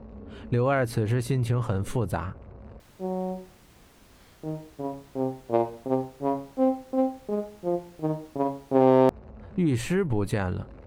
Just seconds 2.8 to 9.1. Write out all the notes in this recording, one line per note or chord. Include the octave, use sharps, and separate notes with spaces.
F#3
D#3
C#3
C3
A#2
C3
C#3
C4
C4
G#3
F3
D#3
C#3
C3